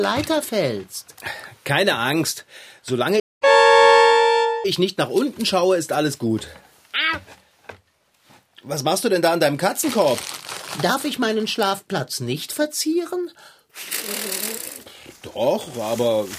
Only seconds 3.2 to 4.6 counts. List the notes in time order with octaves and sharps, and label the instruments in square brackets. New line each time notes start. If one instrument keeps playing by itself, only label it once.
[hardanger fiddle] A#4 A5 [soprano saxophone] C#5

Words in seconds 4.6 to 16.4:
ich nicht nach unten schaue, ist alles gut. Was machst du denn da an deinem Katzenkorb? Darf ich meinen Schlafplatz nicht verzieren? Doch, aber